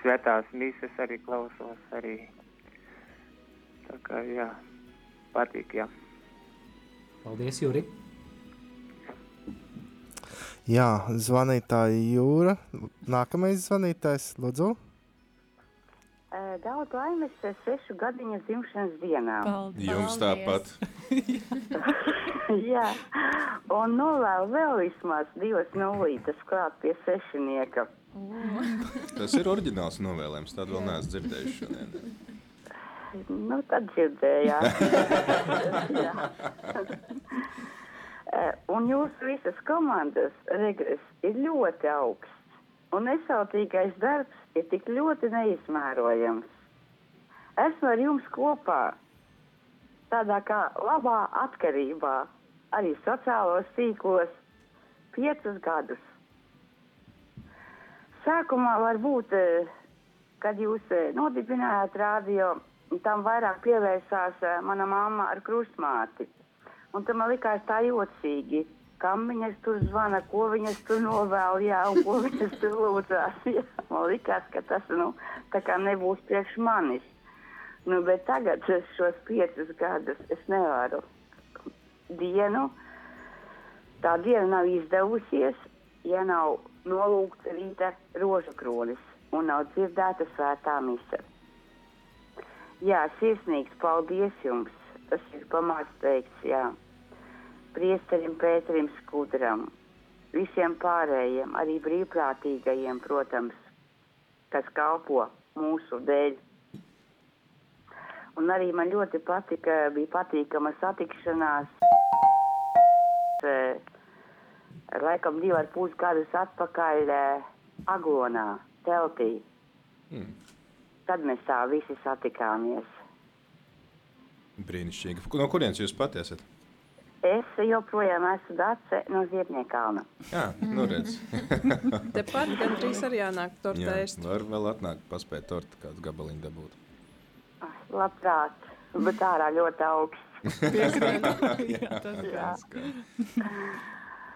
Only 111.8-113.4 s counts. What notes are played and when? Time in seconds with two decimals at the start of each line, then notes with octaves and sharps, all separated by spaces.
111.82 F5
111.92 G5
112.13 A#5
112.23 G5
112.76 F5